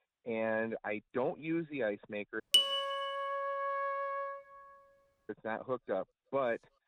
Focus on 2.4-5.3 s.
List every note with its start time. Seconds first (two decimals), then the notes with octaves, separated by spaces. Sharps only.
2.54 C#5 F#7